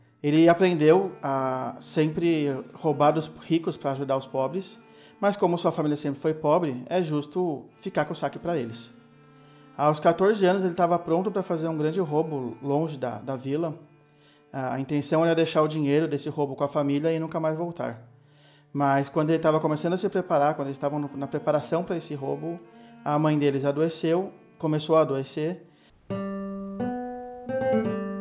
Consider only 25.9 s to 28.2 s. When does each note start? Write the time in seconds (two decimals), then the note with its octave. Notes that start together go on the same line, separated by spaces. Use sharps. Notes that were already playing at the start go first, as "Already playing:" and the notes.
26.10 G3
26.80 B3
27.49 C4
27.61 C4
27.72 A3
27.85 G3